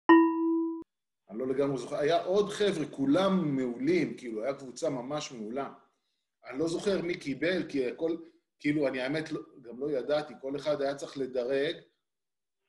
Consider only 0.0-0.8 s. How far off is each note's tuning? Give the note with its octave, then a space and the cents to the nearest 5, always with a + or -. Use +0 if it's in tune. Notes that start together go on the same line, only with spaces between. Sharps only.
E4 +0 B5 +0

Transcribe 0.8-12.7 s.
אני לא לגמרי זוכר, היה עוד חבר'ה, כולם מעולים, כאילו, היה קבוצה ממש מעולה. אני לא זוכר מי קיבל, כי הכל, כאילו, אני האמת לא, גם לא ידעתי, כל אחד היה צריך לדרג.